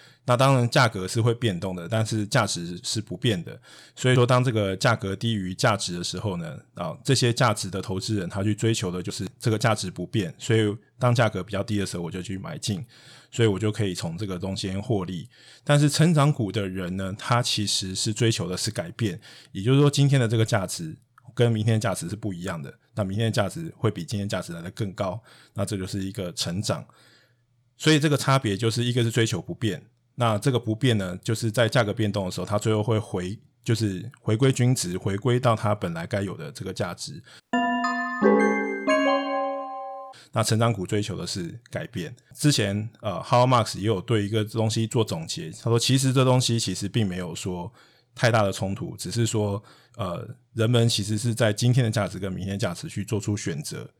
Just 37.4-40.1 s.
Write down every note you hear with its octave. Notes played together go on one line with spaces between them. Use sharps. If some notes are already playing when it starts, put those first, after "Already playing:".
B3 F5 A6
C6 D#6 A6
G#3 C#4 G4 A4 B4
G6 C7
C#4 D#5 C6 G#6 C#7 F7
C#5 G5 C6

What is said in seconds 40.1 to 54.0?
那成长股追求的是改变。之前呃 h o w Marks 也有对一个东西做总结，他说其实这东西其实并没有说 太大的冲突，只是说呃，人们其实是在今天的价值跟明天价值去做出选择。